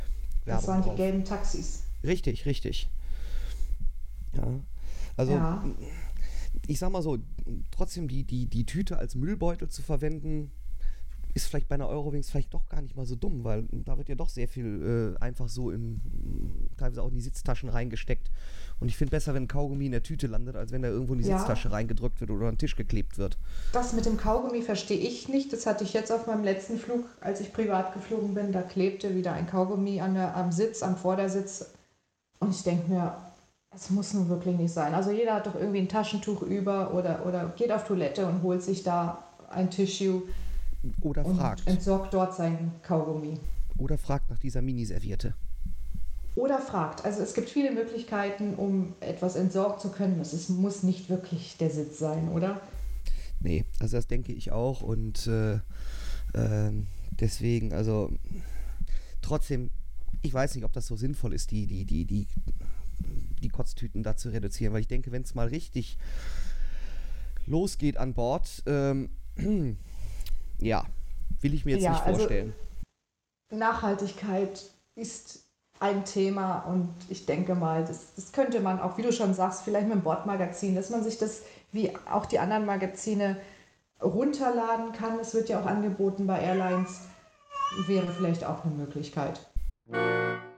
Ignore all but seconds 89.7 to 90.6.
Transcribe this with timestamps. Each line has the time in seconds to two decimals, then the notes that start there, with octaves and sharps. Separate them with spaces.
89.89 A#2 F3 A#3 D4 F#4